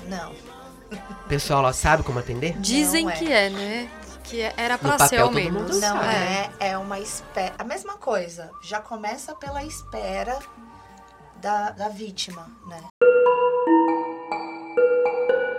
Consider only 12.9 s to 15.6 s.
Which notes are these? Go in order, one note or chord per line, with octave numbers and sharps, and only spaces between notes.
B4
B5
E4
G#5
G#5
B4
G#5
C5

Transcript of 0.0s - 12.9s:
Não, O pessoal lá sabe como atender? Dizem é. que é, né? Que é- era pra papel ser ao todo menos. mundo não sabe. é. É uma espera. A mesma coisa. Já começa pela espera da, da vítima, né?